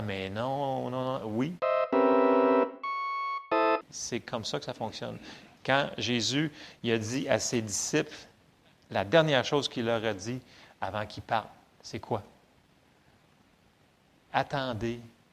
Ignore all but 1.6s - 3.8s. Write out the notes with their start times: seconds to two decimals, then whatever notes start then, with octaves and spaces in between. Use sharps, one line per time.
1.62 C5 D#5 E5
1.93 C4 C#4 G4 A#4 B4 E5
2.83 C#6
3.52 E4 A4 C5 E5 A5 D#6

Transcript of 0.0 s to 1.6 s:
mais non, non, non. Oui,